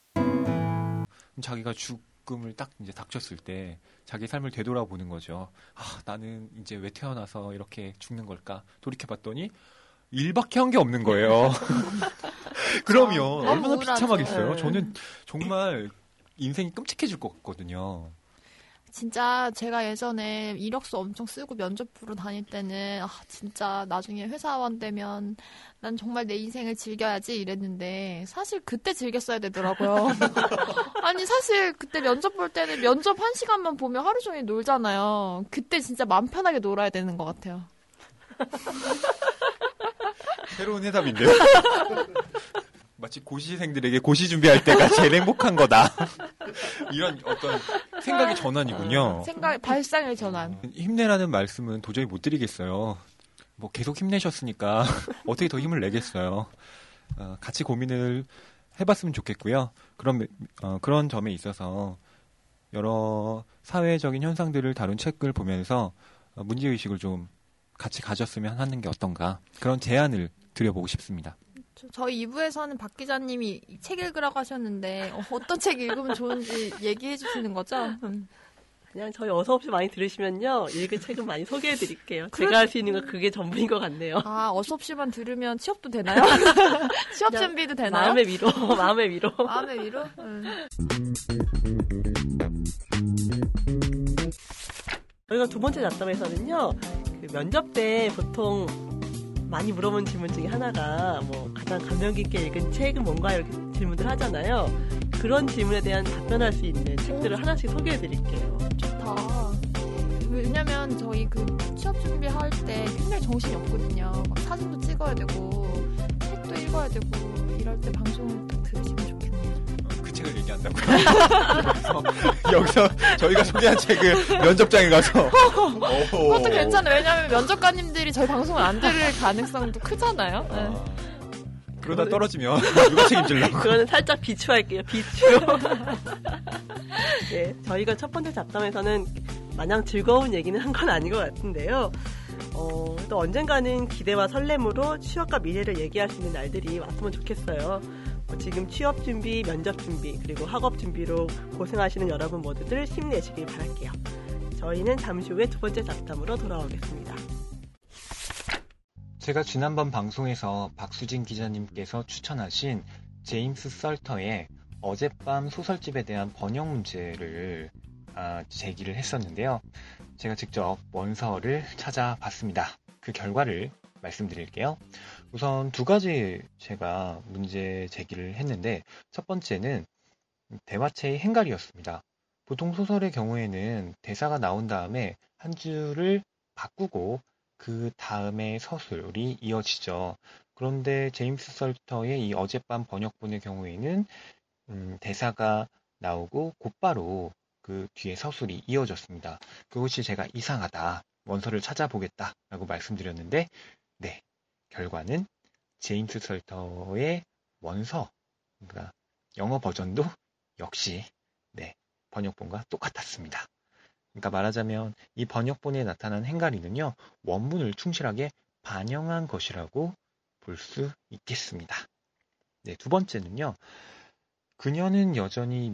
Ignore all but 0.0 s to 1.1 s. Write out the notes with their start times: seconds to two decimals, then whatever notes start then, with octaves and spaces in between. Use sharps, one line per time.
0.16 C#3 B3 C4 E4
0.45 A2 E3